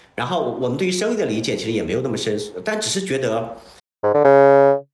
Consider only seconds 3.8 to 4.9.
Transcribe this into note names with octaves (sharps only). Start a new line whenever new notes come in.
G#2
D3
C#3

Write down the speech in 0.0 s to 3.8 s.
然后我们对于生意的理解其实也没有那么深，但只是觉得。